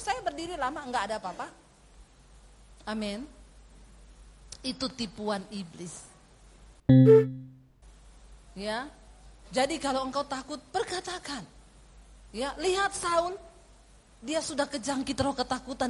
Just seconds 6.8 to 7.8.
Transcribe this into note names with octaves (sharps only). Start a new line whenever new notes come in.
C3 C4
A4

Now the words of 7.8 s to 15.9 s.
Ya. Jadi kalau engkau takut, perkatakan. Ya, lihat Saul, dia sudah kejangkit roh ketakutan